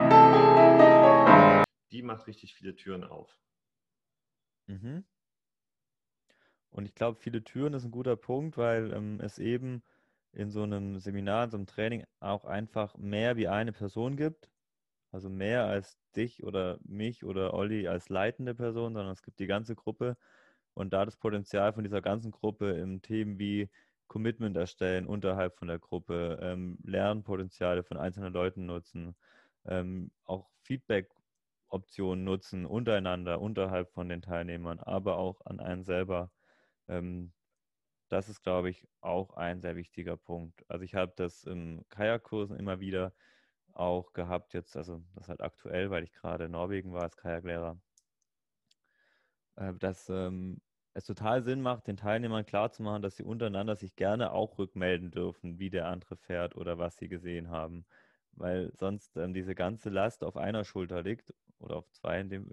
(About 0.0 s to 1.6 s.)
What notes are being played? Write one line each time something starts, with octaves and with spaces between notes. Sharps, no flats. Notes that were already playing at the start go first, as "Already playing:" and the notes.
Already playing: D2 C3 E3 D#5 E5 D#6
A4 A5
G#4 G#5
E4 E5
D#4 D#5
C#5
G1 G2 D#3 G#3 C5